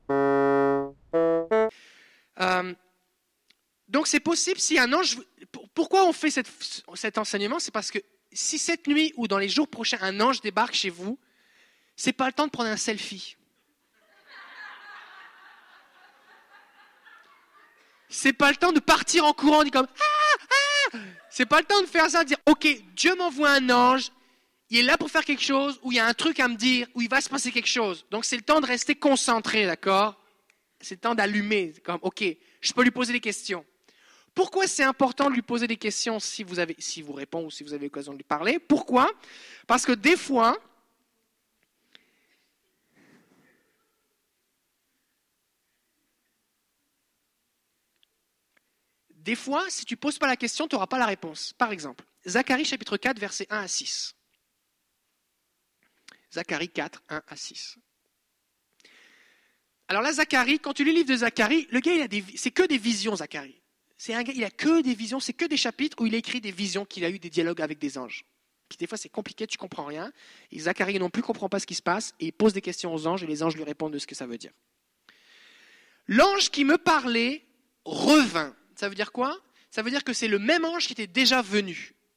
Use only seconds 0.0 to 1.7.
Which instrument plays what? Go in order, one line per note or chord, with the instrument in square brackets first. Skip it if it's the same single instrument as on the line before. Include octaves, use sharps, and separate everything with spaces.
[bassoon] C#3
E3
A3